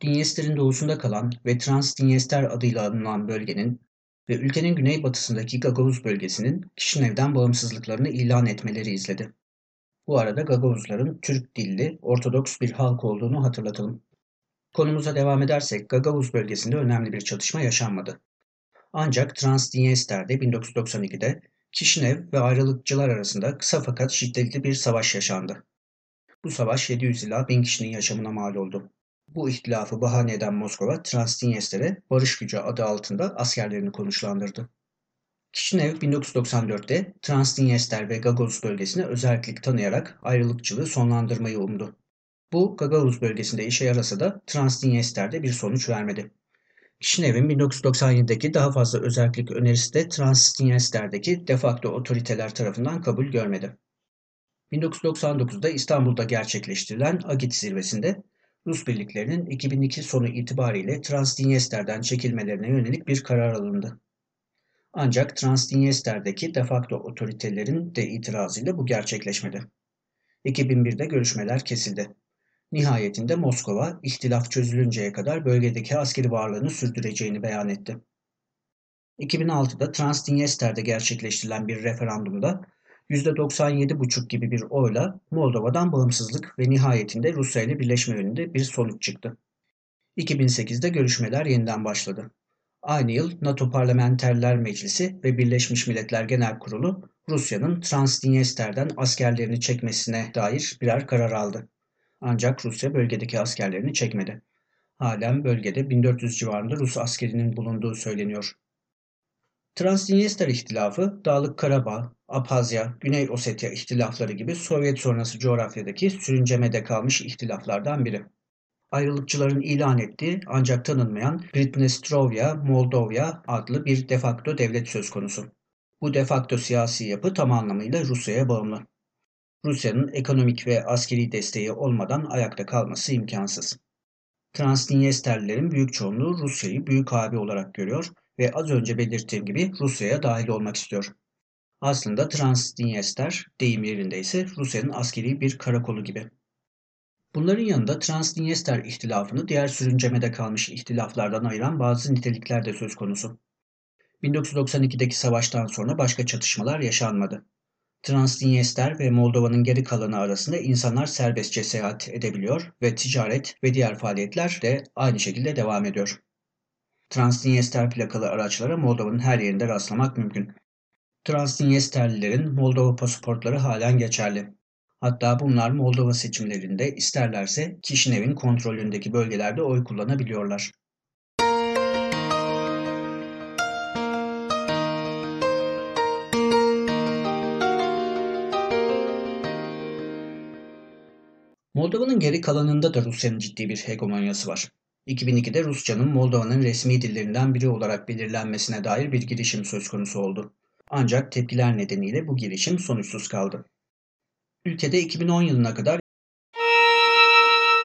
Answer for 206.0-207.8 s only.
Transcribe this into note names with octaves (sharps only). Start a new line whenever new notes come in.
A#4 E6